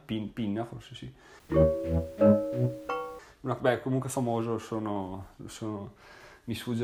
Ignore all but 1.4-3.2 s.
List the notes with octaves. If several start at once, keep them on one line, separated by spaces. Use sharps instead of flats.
D#2 D#3 E4 G4 C#5
E2 E3
G#2 G#3 D#4 A#4 C#5
B2
B4 G5 A#5 C#6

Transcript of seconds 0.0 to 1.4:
Pin, Pinna forse sì